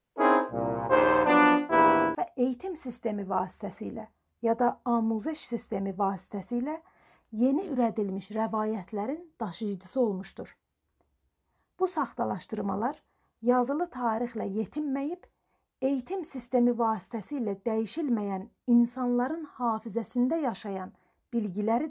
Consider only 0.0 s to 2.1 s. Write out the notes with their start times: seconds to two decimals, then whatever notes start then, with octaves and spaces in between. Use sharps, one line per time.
0.17 C4 C#4 D#4 E4 G#4 A#4
0.50 C2 A#2
0.89 A#1 D#2 C5
1.25 F3 F#3 B3 D4
1.70 A#1 E2 A#3 E4 G4 B4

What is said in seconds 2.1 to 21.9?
və eğitim sistemi vasitəsilə ya da amuzəş sistemi vasitəsilə yeni ürədilmiş rəvayətlərin daşıyıcısı olmuşdur. Bu saxtalaşdırmalar yazılı tarixlə yetinməyib, eğitim sistemi vasitəsilə dəyişilməyən insanların hafizəsində yaşayan bilgiləri